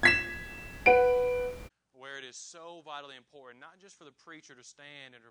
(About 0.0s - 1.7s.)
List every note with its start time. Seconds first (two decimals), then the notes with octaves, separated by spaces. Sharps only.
0.03 G#6 B6 E7
0.86 B4 F#5 D7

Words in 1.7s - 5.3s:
where it is so vitally important, not just for the preacher to stand and to